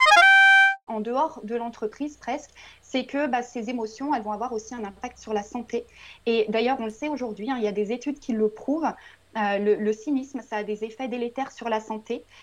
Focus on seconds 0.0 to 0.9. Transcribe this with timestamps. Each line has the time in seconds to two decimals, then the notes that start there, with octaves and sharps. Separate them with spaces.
0.01 C6
0.06 D#5
0.11 G#5
0.17 F5
0.22 G5